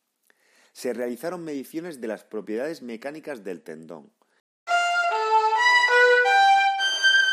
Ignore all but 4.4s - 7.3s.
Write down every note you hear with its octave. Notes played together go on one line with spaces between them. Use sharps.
F5
A4
B5
B4
G5
G6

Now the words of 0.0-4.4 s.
Se realizaron mediciones de las propiedades mecánicas del tendón,